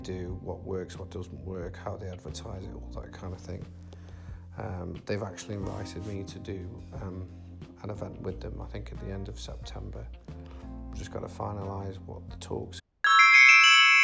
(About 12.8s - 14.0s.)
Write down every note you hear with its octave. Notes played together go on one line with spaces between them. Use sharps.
C#6 E6 G6 G#6
C7 D7
C#7 D#7
D7 E7
E7 F#7